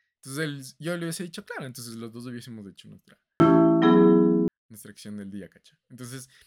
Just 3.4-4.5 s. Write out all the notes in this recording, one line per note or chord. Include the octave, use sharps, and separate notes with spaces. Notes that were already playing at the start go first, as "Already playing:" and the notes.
Already playing: E3 A3 C#4 E4 G4
F#3 B3 E4 G#4